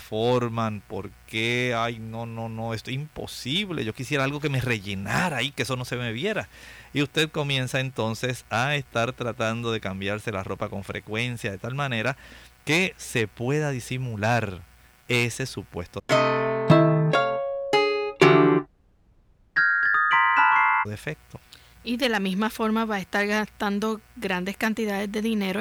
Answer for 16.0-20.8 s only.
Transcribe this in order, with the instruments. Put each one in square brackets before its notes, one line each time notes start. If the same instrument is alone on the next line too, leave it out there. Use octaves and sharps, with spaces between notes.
[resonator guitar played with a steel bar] C3 A3 D#5
[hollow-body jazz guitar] D#3 E4
C#5 F5
[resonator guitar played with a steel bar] G#4
[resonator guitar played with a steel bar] D3 E3 F3 [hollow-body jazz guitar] F#4 G4
[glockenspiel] F6 G6 G#6 A#6
G#6 A6
D#6
A#5 C6 B6 D7 F#7
A5 B5 F6 F#6 B6 E7
C#6 C7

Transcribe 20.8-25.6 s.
defecto. Y de la misma forma va a estar gastando grandes cantidades de dinero